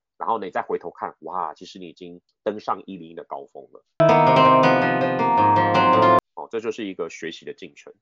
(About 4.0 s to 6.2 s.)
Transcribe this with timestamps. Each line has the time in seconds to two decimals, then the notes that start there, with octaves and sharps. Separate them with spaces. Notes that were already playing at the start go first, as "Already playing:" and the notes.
Already playing: D#3 E4
4.09 A#3 B3
4.27 C3
4.36 C4
4.45 C3
4.63 F3 B3
4.82 F3
5.01 F3
5.19 A#3
5.37 G#2
5.56 F3
5.74 F#3 C4
5.93 A2
6.02 F4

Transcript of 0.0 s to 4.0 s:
然后呢，你再回头看，哇，其实你已经登上一零一的高峰了。